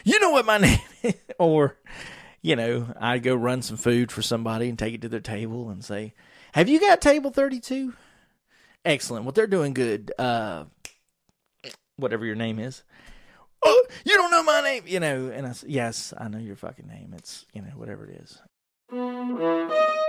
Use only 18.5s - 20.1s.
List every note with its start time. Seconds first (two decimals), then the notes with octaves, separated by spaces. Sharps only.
18.91 B3
19.38 E3
19.71 D#5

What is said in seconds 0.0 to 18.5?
You know what my name is? or, you know, I'd go run some food for somebody and take it to their table and say, Have you got table 32? Excellent. Well, they're doing good. Uh, whatever your name is. Oh, you don't know my name, you know. And I said, Yes, I know your fucking name. It's, you know, whatever it is.